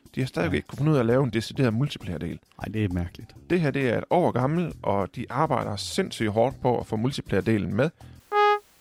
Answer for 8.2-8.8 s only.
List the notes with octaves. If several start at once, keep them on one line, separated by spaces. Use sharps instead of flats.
G#4